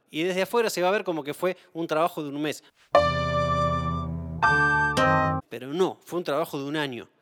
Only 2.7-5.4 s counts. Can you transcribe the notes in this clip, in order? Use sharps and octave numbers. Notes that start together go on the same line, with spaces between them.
E2 C3 D5 D6
D2 D3 A5 D6 G6
F#2 D#3 C4 D#5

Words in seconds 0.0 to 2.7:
Y desde afuera se va a ver como que fue un trabajo de un mes,